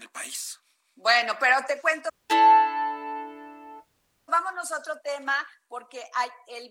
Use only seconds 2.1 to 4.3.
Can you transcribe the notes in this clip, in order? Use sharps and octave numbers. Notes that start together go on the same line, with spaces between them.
D4 E4 A4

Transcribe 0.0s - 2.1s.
el país. Bueno, pero te cuento,